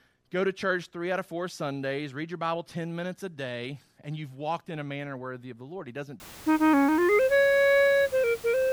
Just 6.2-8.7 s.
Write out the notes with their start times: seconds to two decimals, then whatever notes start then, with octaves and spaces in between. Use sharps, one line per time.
6.46 D#4
6.59 D#4
6.73 C#4
6.88 D#4
6.98 F4
7.09 G#4
7.19 C5
7.30 C#5
8.12 C5
8.24 A#4
8.44 A#4
8.54 C5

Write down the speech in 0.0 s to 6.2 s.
go to church three out of four Sundays, read your Bible 10 minutes a day, and you've walked in a manner worthy of the Lord. He doesn't